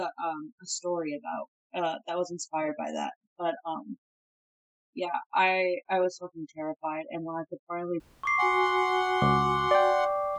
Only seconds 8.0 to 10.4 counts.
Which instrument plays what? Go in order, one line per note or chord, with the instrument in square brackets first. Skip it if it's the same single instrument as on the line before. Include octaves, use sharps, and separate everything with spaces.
[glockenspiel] C#6 D6 C7
[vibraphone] F#4 G#5 [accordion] F#5 C6
[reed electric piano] C#2 [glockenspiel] D6
[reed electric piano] D5 G5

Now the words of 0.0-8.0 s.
um a story about uh that was inspired by that. But um yeah, I I was fucking terrified and when I could finally